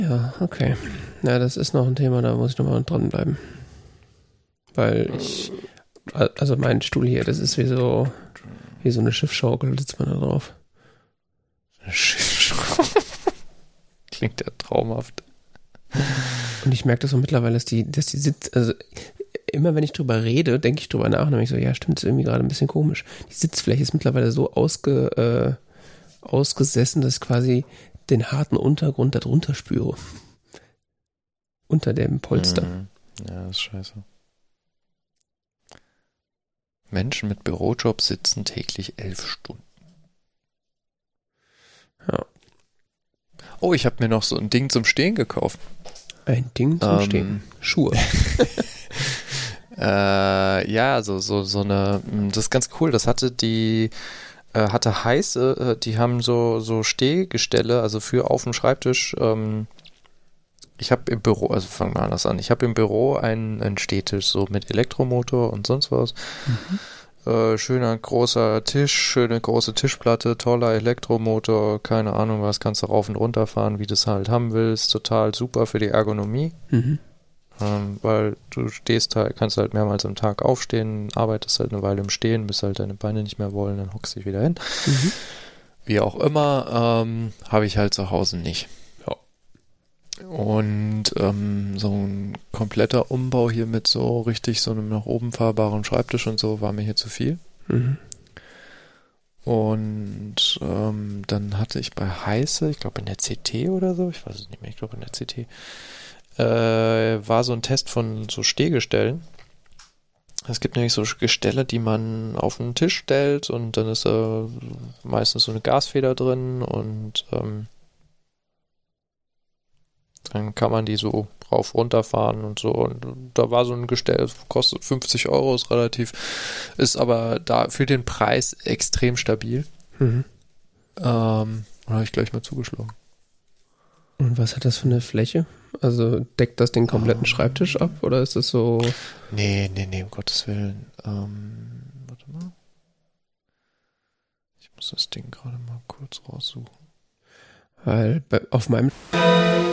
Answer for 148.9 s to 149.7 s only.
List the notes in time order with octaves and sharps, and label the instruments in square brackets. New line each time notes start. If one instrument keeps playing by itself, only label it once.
[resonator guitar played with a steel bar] E3 A3 [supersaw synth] F3 [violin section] B4 D#6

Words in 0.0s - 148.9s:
ja, okay. Ja, das ist noch ein Thema, da muss ich nochmal dranbleiben. Weil ich, also mein Stuhl hier, das ist wie so, wie so eine Schiffschaukel, sitzt man da drauf. Eine Schiffschaukel? Klingt ja traumhaft. Und ich merke das so mittlerweile, dass die, dass die sitzt, also immer wenn ich drüber rede, denke ich drüber nach und dann ich so, ja, stimmt, ist irgendwie gerade ein bisschen komisch. Die Sitzfläche ist mittlerweile so ausge, äh, ausgesessen, dass quasi den harten Untergrund darunter spüre. Unter dem Polster. Mhm. Ja, das ist scheiße. Menschen mit Bürojob sitzen täglich elf Stunden. Ja. Oh, ich habe mir noch so ein Ding zum Stehen gekauft. Ein Ding zum ähm, Stehen. Schuhe. äh, ja, so, so, so eine, das ist ganz cool. Das hatte die, äh, hatte heiße, äh, die haben so, so Stehgestelle, also für auf dem Schreibtisch. Ähm, ich habe im Büro, also fangen wir anders an, ich habe im Büro einen, einen Stehtisch, so mit Elektromotor und sonst was. Mhm. Äh, schöner großer Tisch, schöne große Tischplatte, toller Elektromotor, keine Ahnung was, kannst du rauf und runter fahren, wie du es halt haben willst. Total super für die Ergonomie. Mhm. Ähm, weil du stehst halt, kannst halt mehrmals am Tag aufstehen, arbeitest halt eine Weile im Stehen, bis halt deine Beine nicht mehr wollen, dann hockst du dich wieder hin. Mhm. Wie auch immer, ähm, habe ich halt zu Hause nicht. Ja. Und ähm, so ein kompletter Umbau hier mit so richtig so einem nach oben fahrbaren Schreibtisch und so war mir hier zu viel. Mhm. Und ähm, dann hatte ich bei Heiße, ich glaube in der CT oder so, ich weiß es nicht mehr, ich glaube in der CT, äh, war so ein Test von so Stehgestellen. Es gibt nämlich so Gestelle, die man auf den Tisch stellt und dann ist da meistens so eine Gasfeder drin und ähm, dann kann man die so rauf runterfahren und so. Und da war so ein Gestell, kostet 50 Euro, ist relativ, ist aber da für den Preis extrem stabil. Mhm. Ähm, habe ich gleich mal zugeschlagen. Und was hat das für eine Fläche? Also deckt das den kompletten oh. Schreibtisch ab oder ist es so? Nee, nee, nee, um Gottes Willen. Ähm, warte mal. Ich muss das Ding gerade mal kurz raussuchen. Weil bei, auf meinem